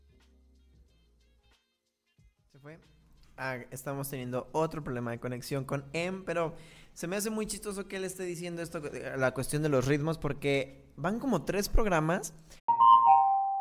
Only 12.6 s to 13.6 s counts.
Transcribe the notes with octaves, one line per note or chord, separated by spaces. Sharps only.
A#5
C6
A#5
G5